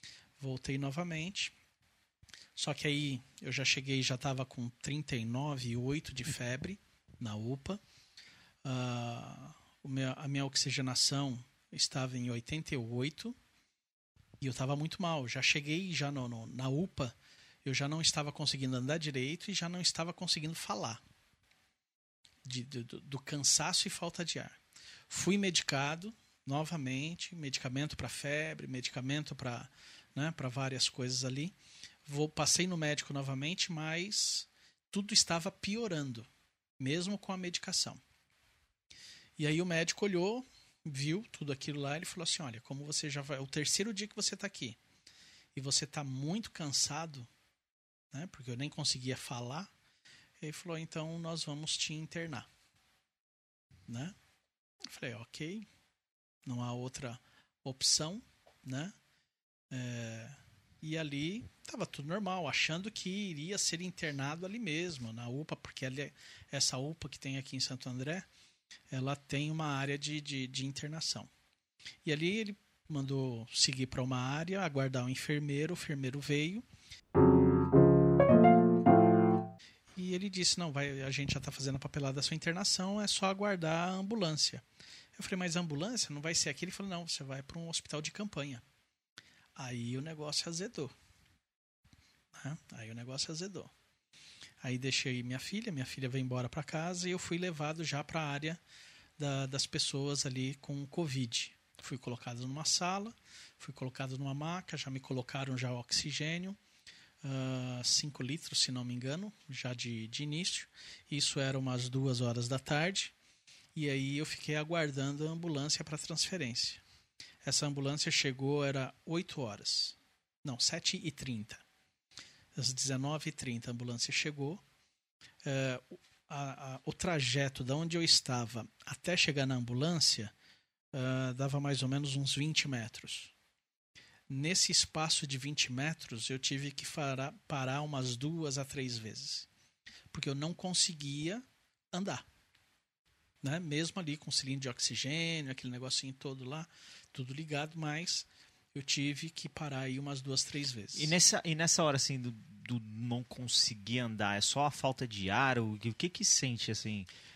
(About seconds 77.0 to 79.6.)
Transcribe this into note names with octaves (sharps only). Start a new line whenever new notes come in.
F2 C#3 F#3
C#2 C#3 F3
C#5
A#2 F3 A3 D#5
F5
A2 F3 A3 F5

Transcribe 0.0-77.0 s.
Voltei novamente. Só que aí eu já cheguei, já estava com 39,8 de febre na UPA. Ah, o meu- a minha oxigenação estava em 88 e eu estava muito mal. Já cheguei já no- no- na UPA, eu já não estava conseguindo andar direito e já não estava conseguindo falar de- do, do- do cansaço e falta de ar. Fui medicado novamente, medicamento para febre, medicamento para né, várias coisas ali. Vou, passei no médico novamente, mas tudo estava piorando, mesmo com a medicação. E aí o médico olhou, viu tudo aquilo lá, ele falou assim: olha, como você já vai, é o terceiro dia que você está aqui e você está muito cansado, né? Porque eu nem conseguia falar. Ele falou: então nós vamos te internar, né? Eu falei: ok, não há outra opção, né? É, e ali estava tudo normal, achando que iria ser internado ali mesmo, na UPA, porque ali, essa UPA que tem aqui em Santo André, ela tem uma área de, de, de internação. E ali ele mandou seguir para uma área, aguardar o enfermeiro, o enfermeiro veio